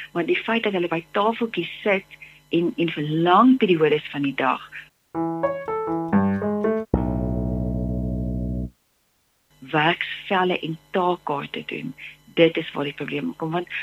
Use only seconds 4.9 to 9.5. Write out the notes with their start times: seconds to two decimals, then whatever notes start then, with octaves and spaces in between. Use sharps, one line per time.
5.15 E3
5.43 C#5
5.68 A4
5.87 E3
6.13 G2
6.42 G#3
6.64 A3
6.93 B1 A2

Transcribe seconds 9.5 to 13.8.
werksvelle en taakkaarte doen dit is waar die probleem kom want